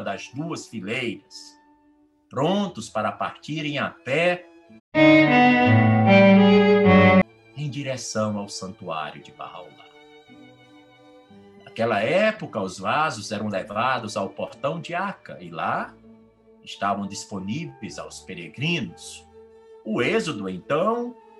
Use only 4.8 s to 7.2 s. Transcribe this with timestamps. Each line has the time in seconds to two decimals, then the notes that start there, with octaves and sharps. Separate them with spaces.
4.95 D3 D#4
5.30 B3
5.65 A2
6.06 G3 G5
6.36 G#4
6.84 G2 F#3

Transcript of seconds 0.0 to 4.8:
das duas fileiras, prontos para partirem a pé